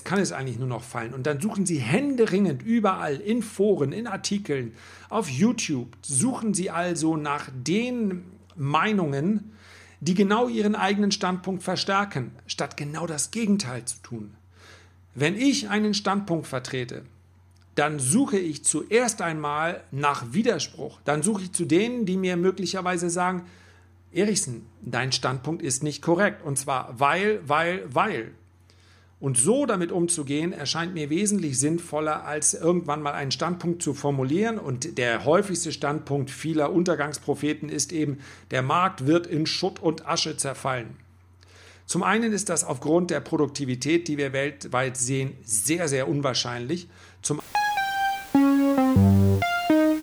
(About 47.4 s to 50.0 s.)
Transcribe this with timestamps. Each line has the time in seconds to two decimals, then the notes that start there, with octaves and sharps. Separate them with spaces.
47.55 G#5
47.77 G5
48.35 C#4
48.78 C4
48.96 G2
49.42 F5
49.70 D#4